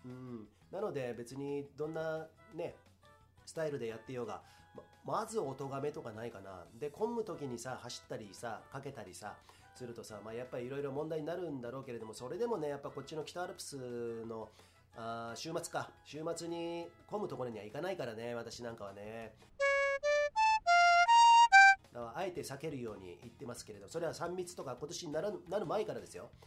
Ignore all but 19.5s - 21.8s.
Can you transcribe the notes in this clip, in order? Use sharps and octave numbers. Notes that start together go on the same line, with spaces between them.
C#5
D5
A5
F5
A#5
G5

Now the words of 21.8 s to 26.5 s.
あえて避けるように言ってますけれどそれは3密とか今年になるなる前からですよ。